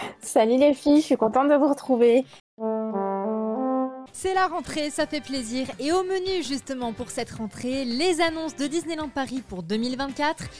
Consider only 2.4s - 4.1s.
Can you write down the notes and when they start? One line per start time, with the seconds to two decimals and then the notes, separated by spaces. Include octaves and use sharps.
2.61 A3
2.93 G3
3.25 A3
3.55 C4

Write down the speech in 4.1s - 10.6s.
C'est la rentrée, ça fait plaisir. Et au menu justement pour cette rentrée, les annonces de Disneyland Paris pour 2024,